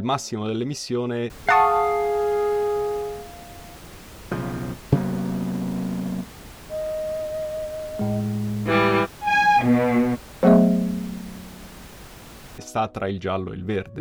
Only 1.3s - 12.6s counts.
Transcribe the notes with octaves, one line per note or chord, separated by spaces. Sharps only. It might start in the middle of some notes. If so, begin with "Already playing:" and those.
G#4 F5 F#5 A5 C#6 D#6
B1 C#3 F3
C3 F#3 A#3 B3
D#5
A2 G#3
E3 G3 G4
G#5
B2
F#3 A3 B3 G#4 D#5 E5